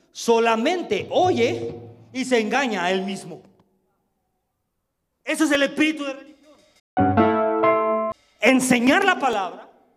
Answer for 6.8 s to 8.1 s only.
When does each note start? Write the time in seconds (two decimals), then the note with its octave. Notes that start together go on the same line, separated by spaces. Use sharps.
6.97 G2 C#4 F#5
7.17 A3 E4 F5
7.63 E5 C6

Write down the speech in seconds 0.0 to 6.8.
Solamente oye y se engaña a él mismo. Ese es el espíritu de religión.